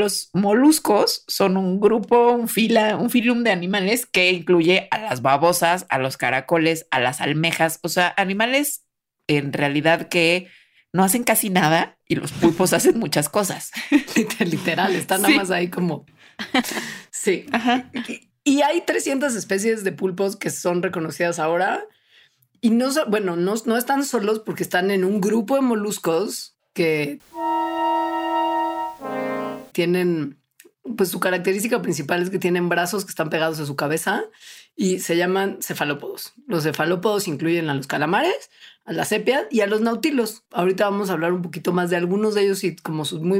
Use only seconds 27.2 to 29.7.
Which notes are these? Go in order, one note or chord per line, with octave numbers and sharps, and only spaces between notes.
E4 D#5 E5 F#5 A#5
D3 G#3 A#3 C4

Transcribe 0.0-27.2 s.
los moluscos son un grupo, un fila, un filum de animales que incluye a las babosas, a los caracoles, a las almejas, o sea, animales en realidad que no hacen casi nada y los pulpos hacen muchas cosas. Literal, están nada más ahí como... Sí. Ajá. Y hay 300 especies de pulpos que son reconocidas ahora. Y no, bueno, no, no están solos porque están en un grupo de moluscos que